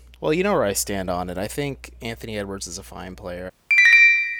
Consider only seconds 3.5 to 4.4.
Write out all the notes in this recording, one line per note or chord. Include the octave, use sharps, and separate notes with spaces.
D7
B6
A#6
D7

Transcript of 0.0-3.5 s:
Well, you know where I stand on it. I think Anthony Edwards is a fine player.